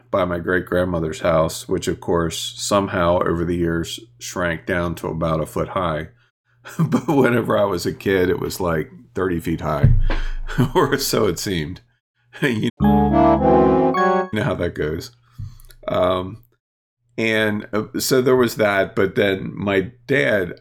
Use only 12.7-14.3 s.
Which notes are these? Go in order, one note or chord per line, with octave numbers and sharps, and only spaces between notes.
D2 D3 G#3 G#5
A#3 D4 E4
F#2 E3 C4
F#3 G3 F#4 C#6 G#6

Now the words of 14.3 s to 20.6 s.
know how that goes. Um, and uh, so there was that. But then my dad,